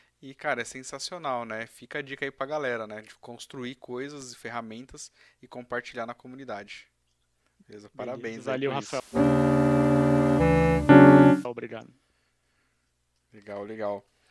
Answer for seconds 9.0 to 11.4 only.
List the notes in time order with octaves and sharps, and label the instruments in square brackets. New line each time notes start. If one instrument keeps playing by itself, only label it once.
[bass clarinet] D#2 [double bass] C#3 D4
[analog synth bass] D2 [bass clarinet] E3
[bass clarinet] E2 [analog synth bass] C#3 [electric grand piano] F#3 C#4 D4